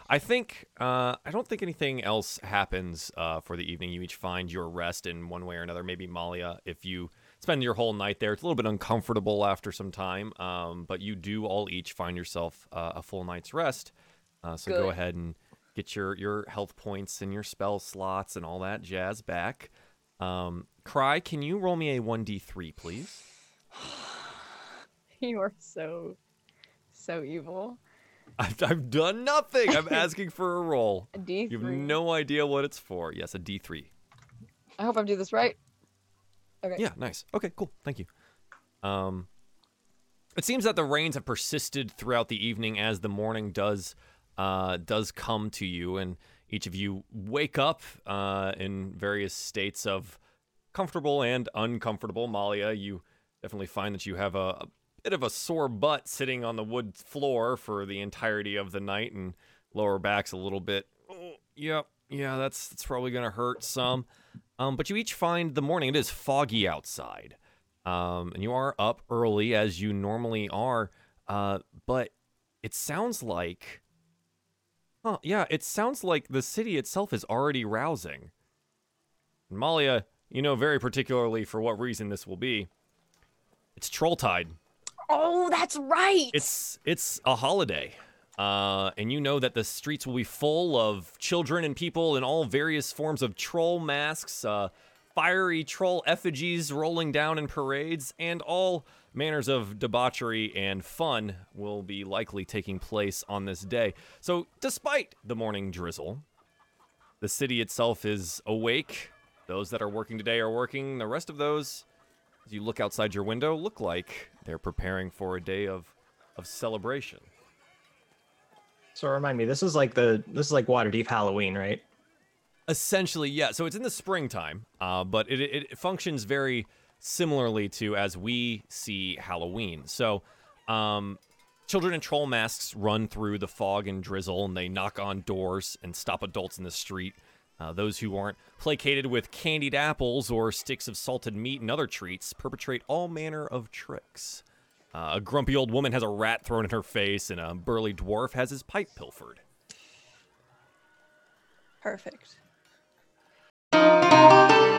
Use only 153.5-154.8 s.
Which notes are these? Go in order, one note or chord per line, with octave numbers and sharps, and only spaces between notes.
F3 D#4
F4
C3 D#4
G4
G3 A4